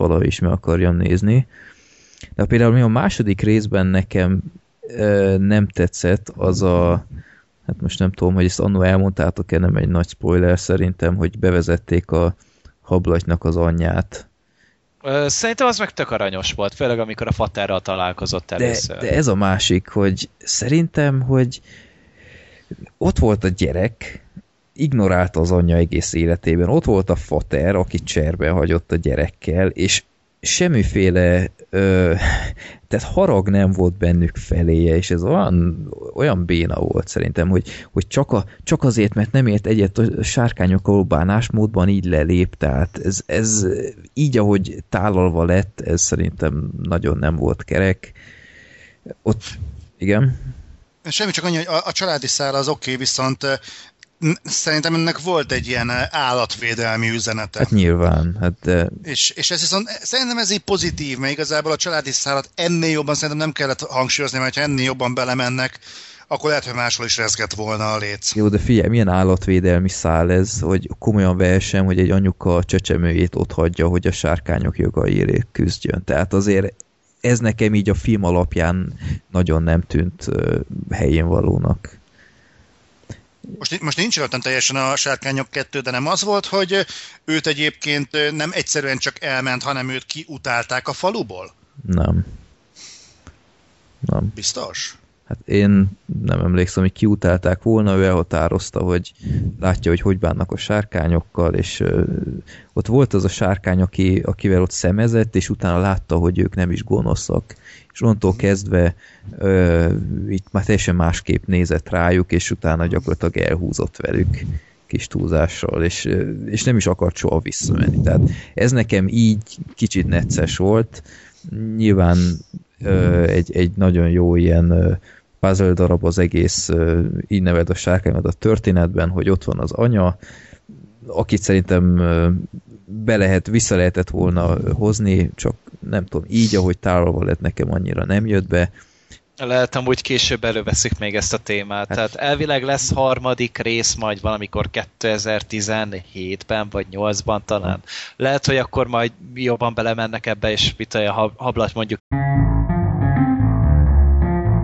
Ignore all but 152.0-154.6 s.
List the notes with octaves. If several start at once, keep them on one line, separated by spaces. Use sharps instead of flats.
C#3
A1
F3
G1
C#3
C4
A1
D2
C#2
F3
A1